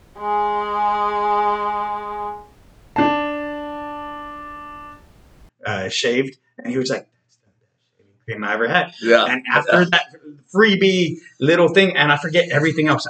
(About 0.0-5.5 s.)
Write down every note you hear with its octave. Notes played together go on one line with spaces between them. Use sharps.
G#3 G#4
D4 A5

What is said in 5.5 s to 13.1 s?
uh, shaved, and he was like, that's the best shaving cream I ever had. Yeah. And after that freebie little thing, and I forget everything else.